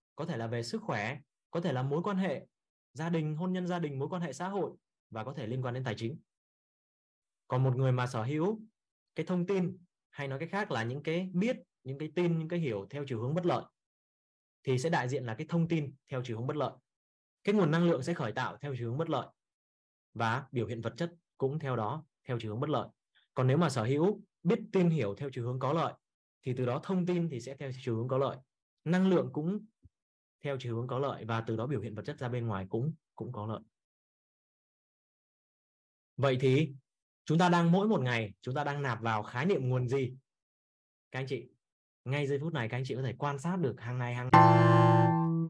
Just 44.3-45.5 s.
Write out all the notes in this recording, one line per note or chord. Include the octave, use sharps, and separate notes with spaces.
A#2 E3 G5 A5 C6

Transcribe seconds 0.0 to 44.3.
có thể là về sức khỏe, có thể là mối quan hệ gia đình, hôn nhân gia đình, mối quan hệ xã hội và có thể liên quan đến tài chính. Còn một người mà sở hữu cái thông tin, hay nói cách khác là những cái biết, những cái tin, những cái hiểu theo chiều hướng bất lợi, thì sẽ đại diện là cái thông tin theo chiều hướng bất lợi cái nguồn năng lượng sẽ khởi tạo theo chiều hướng bất lợi và biểu hiện vật chất cũng theo đó, theo chiều hướng bất lợi. Còn nếu mà sở hữu biết tin hiểu theo chiều hướng có lợi, thì từ đó thông tin thì sẽ theo chiều hướng có lợi. Năng lượng cũng theo chiều hướng có lợi và từ đó biểu hiện vật chất ra bên ngoài cũng cũng có lợi. Vậy thì chúng ta đang mỗi một ngày, chúng ta đang nạp vào khái niệm nguồn gì? Các anh chị, ngay giây phút này các anh chị có thể quan sát được hàng ngày hàng